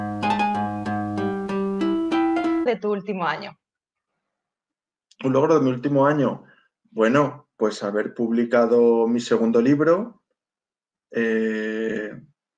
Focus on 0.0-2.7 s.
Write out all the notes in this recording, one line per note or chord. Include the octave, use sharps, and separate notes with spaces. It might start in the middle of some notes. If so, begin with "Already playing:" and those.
Already playing: G#2
G#3 G#5
A5
G#5
G#2
G#2
G3
G3
E4
E4 G5
F5
E4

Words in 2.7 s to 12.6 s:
de tu último año? un logro de mi último año. Bueno, pues haber publicado mi segundo libro. Eh,